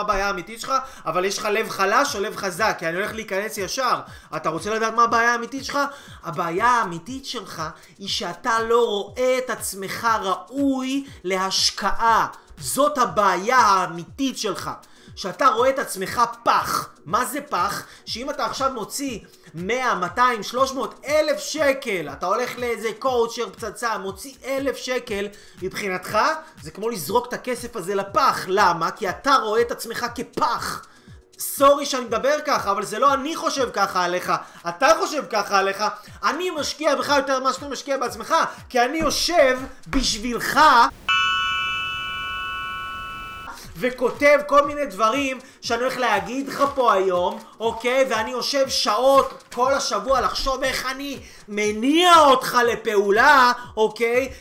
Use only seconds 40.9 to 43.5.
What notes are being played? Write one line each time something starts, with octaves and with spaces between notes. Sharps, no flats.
C#6 E6 F#6 D7 E7 F#7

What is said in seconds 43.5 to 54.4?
וכותב כל מיני דברים שאני הולך להגיד לך פה היום, אוקיי? ואני יושב שעות כל השבוע לחשוב איך אני מניע אותך לפעולה, אוקיי?